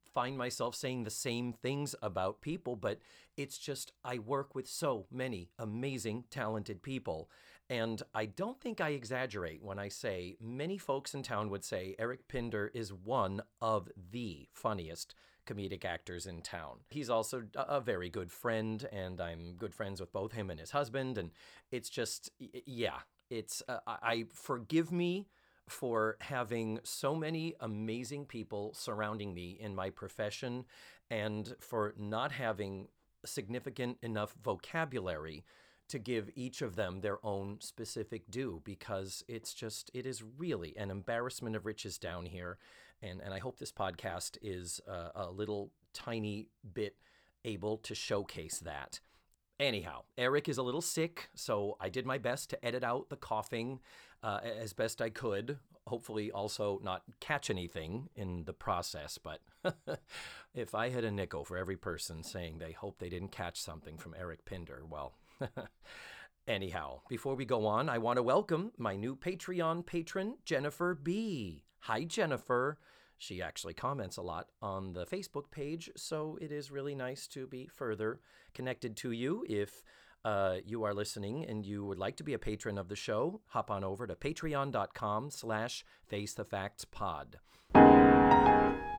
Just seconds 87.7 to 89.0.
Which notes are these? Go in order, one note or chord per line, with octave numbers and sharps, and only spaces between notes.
D#2 C#3 G#3 B3 G#5
A#5
G#5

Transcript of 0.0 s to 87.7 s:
find myself saying the same things about people, but it's just I work with so many amazing, talented people. And I don't think I exaggerate when I say many folks in town would say Eric Pinder is one of the funniest comedic actors in town. He's also a very good friend, and I'm good friends with both him and his husband. And it's just, yeah, it's, uh, I forgive me for having so many amazing people surrounding me in my profession and for not having significant enough vocabulary to give each of them their own specific due because it's just it is really an embarrassment of riches down here and and I hope this podcast is uh, a little tiny bit able to showcase that. Anyhow, Eric is a little sick, so I did my best to edit out the coughing uh, as best I could. Hopefully, also not catch anything in the process. But if I had a nickel for every person saying they hope they didn't catch something from Eric Pinder, well, anyhow, before we go on, I want to welcome my new Patreon patron, Jennifer B. Hi, Jennifer. She actually comments a lot on the Facebook page, so it is really nice to be further connected to you. If uh, you are listening and you would like to be a patron of the show, hop on over to patreon.com slash facethefactspod.